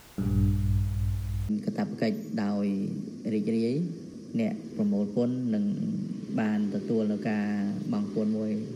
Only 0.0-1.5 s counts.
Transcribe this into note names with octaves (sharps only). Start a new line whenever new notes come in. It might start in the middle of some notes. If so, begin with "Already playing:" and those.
A#1 G2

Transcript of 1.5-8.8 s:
កាតព្វកិច្ចដោយរីករាយអ្នកប្រមូលពន្ធនឹងបានទទួលនៅការបង់ពន្ធមួយ